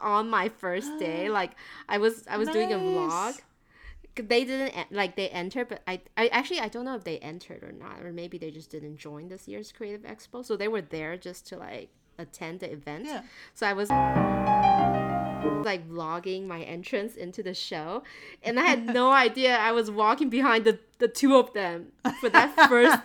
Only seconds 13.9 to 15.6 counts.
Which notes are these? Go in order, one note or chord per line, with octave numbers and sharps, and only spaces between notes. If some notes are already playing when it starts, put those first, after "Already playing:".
Already playing: C2 C3 G3 C4 G#5
B1 B2 G3
G#5
G5
C2 C3 G3 F5
D#5
F5
D#5
D3 G#3 D#5